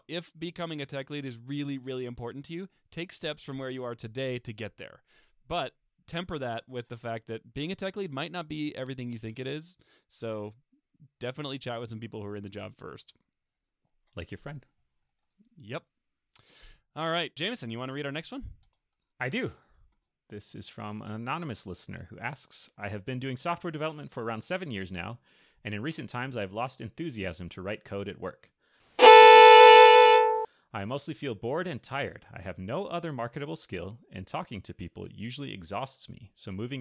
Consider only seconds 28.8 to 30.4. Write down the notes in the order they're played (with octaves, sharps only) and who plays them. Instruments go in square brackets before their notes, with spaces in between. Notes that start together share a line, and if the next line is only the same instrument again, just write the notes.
[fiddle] A4 B4